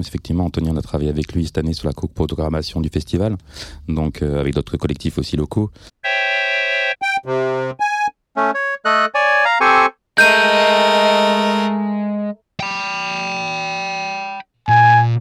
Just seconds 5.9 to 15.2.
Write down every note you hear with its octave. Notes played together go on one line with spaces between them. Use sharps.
C5 C#5 E5 G5
G5
C3
G#5
A3 C#4
C#5
A3 A4 D#5 F#6
C#5 D5 G#5
F5 A#5
C4 G4 A4 C5 G#5 C#6
G#3 A3 A#4 D#5 G6 D#7
G5 B5
A#2 G#5